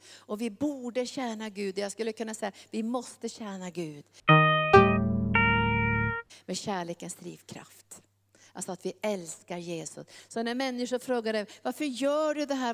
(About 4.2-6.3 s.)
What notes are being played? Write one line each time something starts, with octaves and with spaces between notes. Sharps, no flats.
D#3 D#5
D1 A2 G3 G4
A#4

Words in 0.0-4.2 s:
Och vi borde tjäna Gud. Jag skulle kunna säga, vi måste tjäna Gud